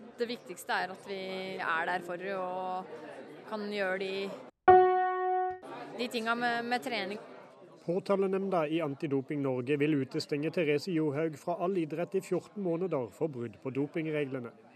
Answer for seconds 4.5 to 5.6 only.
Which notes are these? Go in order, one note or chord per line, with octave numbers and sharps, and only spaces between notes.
F#4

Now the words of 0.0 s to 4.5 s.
Det viktigste er at vi er der for henne og kan gjøre de,